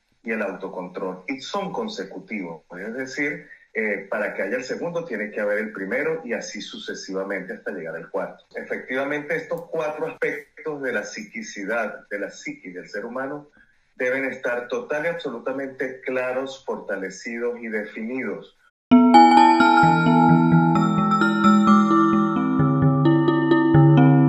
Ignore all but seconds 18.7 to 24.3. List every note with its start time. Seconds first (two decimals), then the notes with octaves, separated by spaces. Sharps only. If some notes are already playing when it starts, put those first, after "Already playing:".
18.91 B3
19.14 E4 G#5
19.31 G#5
19.37 E4 A5
19.60 B3 F6
19.77 F6
19.83 E3
20.06 B3
20.29 E3
20.52 E3
20.75 G#3 E6
20.98 G#3
21.11 E6
21.21 E4 F6
21.44 G#3 E6
21.67 G#3 D6
21.91 E4
22.13 G#3
22.36 C4
22.59 D3
22.82 D3
23.05 E4
23.28 E4
23.51 E4
23.74 D3
23.97 C4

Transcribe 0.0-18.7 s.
y el autocontrol. Y son consecutivos. Es decir, eh, para que haya el segundo tiene que haber el primero y así sucesivamente hasta llegar al cuarto. Efectivamente, estos cuatro aspectos de la psiquicidad, de la psiquis del ser humano, deben estar total y absolutamente claros, fortalecidos y definidos